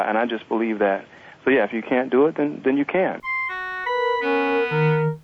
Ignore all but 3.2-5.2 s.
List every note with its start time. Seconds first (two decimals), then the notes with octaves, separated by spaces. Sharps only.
3.24 C6
3.49 F#4
3.86 A#4 B4 B5
4.22 B3 C#4
4.71 D#3 A#4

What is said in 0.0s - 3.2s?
And I just believe that. So yeah, if you can't do it, then then you can't.